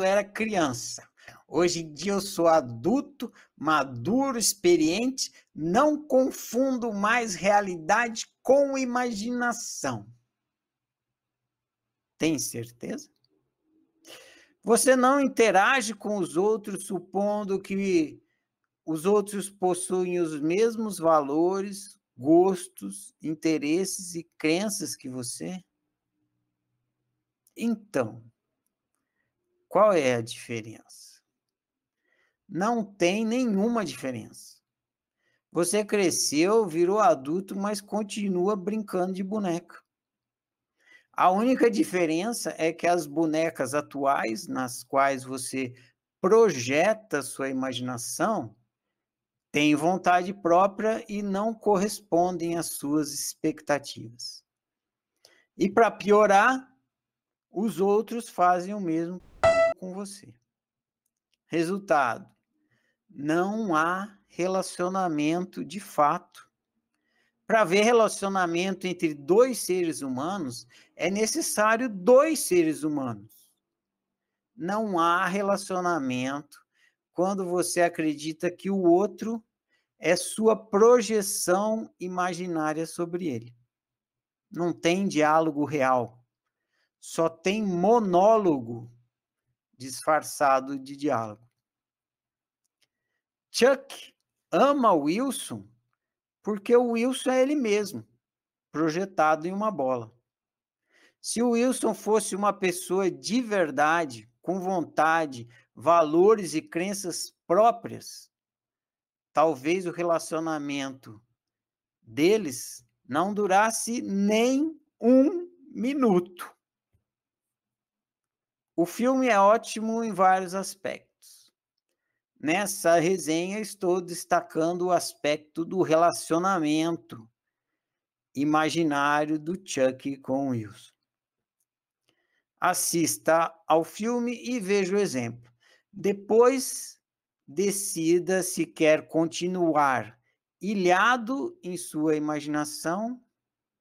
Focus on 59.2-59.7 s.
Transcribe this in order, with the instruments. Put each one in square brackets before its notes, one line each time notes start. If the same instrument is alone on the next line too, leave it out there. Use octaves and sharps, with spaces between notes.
[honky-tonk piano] E5